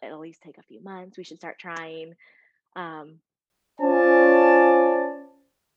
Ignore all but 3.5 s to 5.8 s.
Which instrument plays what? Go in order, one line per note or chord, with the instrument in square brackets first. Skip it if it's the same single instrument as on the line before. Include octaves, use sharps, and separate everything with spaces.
[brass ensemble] C#4 F4 C5 D5 G#5 A5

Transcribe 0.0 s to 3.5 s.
It'll at least take a few months. We should start trying. Um